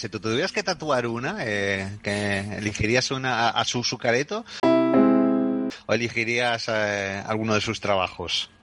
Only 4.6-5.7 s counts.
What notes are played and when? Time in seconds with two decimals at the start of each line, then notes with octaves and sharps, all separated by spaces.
4.63 C3 E4
4.93 G#3 C4 E4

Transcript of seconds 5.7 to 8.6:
o elegirías eh, alguno de sus trabajos?